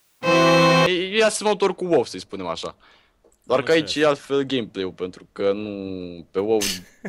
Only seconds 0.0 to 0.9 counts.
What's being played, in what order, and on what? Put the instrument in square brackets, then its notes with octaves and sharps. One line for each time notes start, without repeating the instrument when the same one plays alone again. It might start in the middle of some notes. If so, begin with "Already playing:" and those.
[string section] E3 C4 F#4 [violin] C5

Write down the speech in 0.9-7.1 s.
E, e asemănător cu WoW, să-i spunem așa. Doar Am că aici înțeles. e altfel gameplay-ul, pentru că nu pe WoW